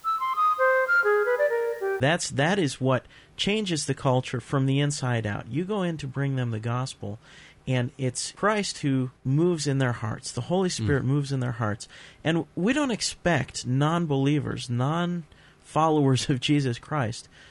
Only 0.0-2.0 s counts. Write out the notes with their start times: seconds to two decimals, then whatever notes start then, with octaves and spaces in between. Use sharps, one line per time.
0.05 E6
0.20 C6
0.36 D#6
0.59 C5
0.88 F6
1.04 G#4
1.25 B4
1.38 D5
1.50 A#4
1.81 G4